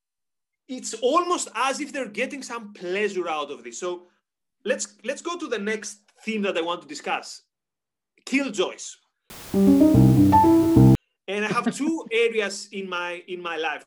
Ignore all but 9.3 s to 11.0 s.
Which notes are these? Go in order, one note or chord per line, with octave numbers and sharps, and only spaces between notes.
G3
C#4
D#4
C2
G2
A5
E4
E4
C2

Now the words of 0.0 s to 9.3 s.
it's almost as if they're getting some pleasure out of this. So let's let's go to the next theme that I want to discuss killjoys.